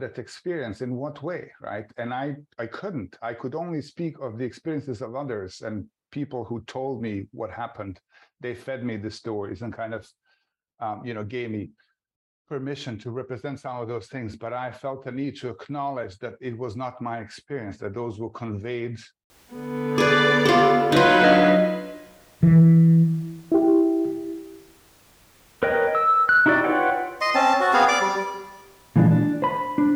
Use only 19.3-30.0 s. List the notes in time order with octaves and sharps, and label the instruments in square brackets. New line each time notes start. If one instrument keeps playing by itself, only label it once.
[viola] D3 B3
[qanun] G#4 B4 [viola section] D5 [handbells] D6 A6
[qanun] F4 A4 [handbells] G4
[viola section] F#3 B4 [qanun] D#4 F4 [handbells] C5
[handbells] D4 D#5 F5
[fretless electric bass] E3
[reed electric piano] E4 G4
[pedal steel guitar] A#4 B4 C#5 D#5 G5
E6
F#6
D#4 E4 F#4 G4 D5
F4 B4 C#5 F#5 G5
[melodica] D#5 C6
C4 C#4 A5
F#4
B3 C4 G#4 F5
D5 D6
G3
[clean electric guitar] A#2 E3 F3 G#3 D4
D4
C5 B5
D4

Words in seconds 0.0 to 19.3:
that experience in what way right and i i couldn't i could only speak of the experiences of others and people who told me what happened they fed me the stories and kind of um, you know gave me permission to represent some of those things. But i felt the need to acknowledge that it was not my experience that those were conveyed